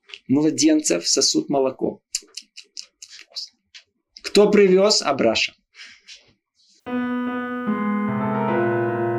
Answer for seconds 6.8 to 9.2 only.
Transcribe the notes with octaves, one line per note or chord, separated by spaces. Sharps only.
B3
B3
G#3
C3
A4
A#4
A#2 B4
A#2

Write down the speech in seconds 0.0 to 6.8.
младенцев сосут молоко. Кто привез? Абраша.